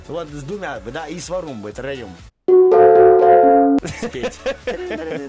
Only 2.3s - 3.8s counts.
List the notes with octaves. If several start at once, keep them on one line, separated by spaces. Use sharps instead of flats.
F#4
A4 C5 F5
F#4
A4 C5 F5
C#4